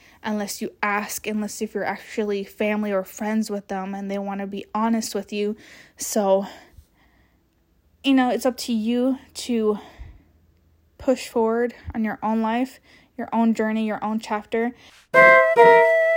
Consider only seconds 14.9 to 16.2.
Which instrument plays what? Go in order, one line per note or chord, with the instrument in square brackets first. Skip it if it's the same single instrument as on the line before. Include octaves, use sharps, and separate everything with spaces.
[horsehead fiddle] C5 [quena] E5
[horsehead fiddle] A#4 [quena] F5
[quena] E5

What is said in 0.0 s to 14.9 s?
unless you ask, unless if you're actually family or friends with them and they want to be honest with you. So, you know, it's up to you to push forward on your own life, your own journey, your own chapter.